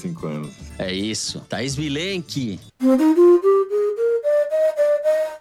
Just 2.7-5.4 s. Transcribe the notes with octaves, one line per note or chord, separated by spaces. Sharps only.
C4
D#4
F4
G4
G#4
A#4
D5
D#5
D5
D#5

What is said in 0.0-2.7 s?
cinco anos. É isso. Thaís Milenque.